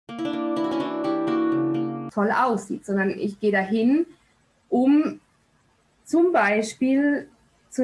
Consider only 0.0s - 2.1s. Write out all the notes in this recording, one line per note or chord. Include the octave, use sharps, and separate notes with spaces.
A#3
E4
D4
A#3
E3 E4
F#4
C#4 E4
E3 D4 F#4
E3 E4 G4
A#3 D4 F#4
C#3
A#3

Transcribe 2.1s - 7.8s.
toll aussieht, sondern ich gehe dahin, um zum Beispiel zu